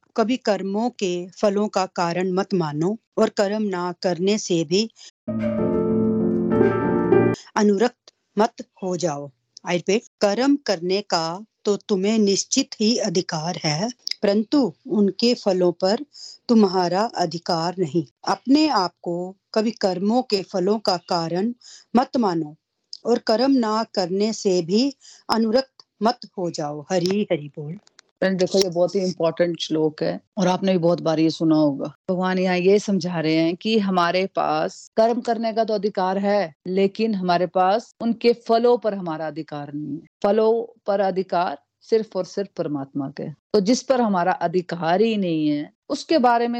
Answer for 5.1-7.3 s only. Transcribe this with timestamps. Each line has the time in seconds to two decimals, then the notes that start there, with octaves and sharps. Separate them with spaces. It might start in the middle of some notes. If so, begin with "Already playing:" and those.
5.27 A2 D#5
5.43 D5
5.58 F3 C4 A4
5.74 A4
5.89 A2
6.20 F3 C4
6.50 A#2 A4
6.61 G4
6.71 A4
6.81 F3 A#3 D4
7.12 A#2 G4